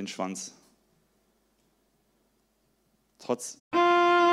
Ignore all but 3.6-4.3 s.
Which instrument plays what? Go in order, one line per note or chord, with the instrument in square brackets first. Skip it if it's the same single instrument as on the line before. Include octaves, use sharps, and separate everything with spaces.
[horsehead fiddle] F4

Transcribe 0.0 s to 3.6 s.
Schwanz. Trotz